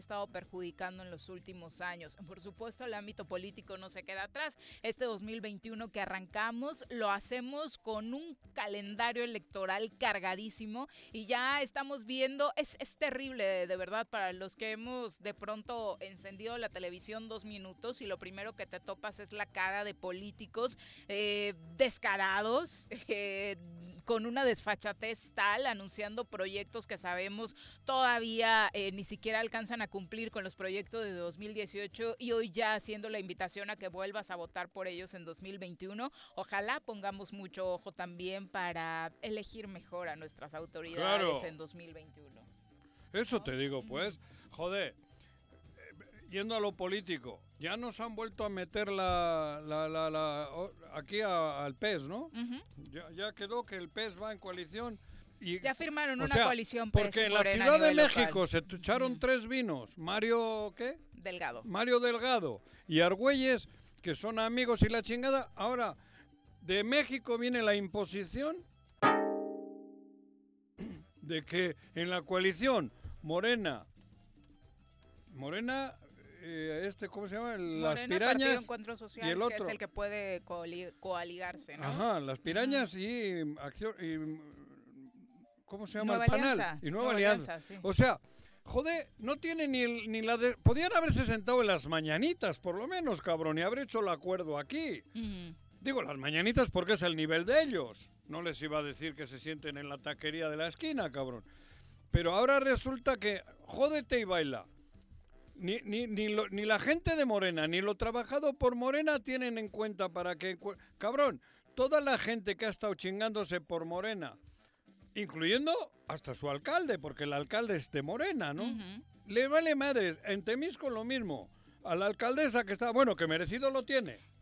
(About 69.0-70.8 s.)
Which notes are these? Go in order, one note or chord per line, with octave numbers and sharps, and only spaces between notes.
G#3 C#4 D#4 F#4 G4 A4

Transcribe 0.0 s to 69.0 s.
estado perjudicando en los últimos años. Por supuesto, el ámbito político no se queda atrás. Este 2021 que arrancamos lo hacemos con un calendario electoral cargadísimo y ya estamos viendo, es, es terrible de, de verdad para los que hemos de pronto encendido la televisión dos minutos y lo primero que te topas es la cara de políticos eh, descarados, eh, con una desfachatez tal, anunciando proyectos que sabemos todavía eh, ni siquiera alcanzan a cumplir con los proyectos de 2018 y hoy ya haciendo la invitación a que vuelvas a votar por ellos en 2021. Ojalá pongamos mucho ojo también para elegir mejor a nuestras autoridades Claro. en 2021. Eso te digo, pues, joder, yendo a lo político, ya nos han vuelto a meter la, la, la, la- o- aquí a- al PES, ¿no? Ya, ya quedó que el PES va en coalición. Y, Ya firmaron una sea, coalición PES Porque en la Ciudad de local. México se echaron tres vinos. Mario, ¿qué? Delgado. Mario Delgado y Argüelles, que son amigos y la chingada. Ahora, de México viene la imposición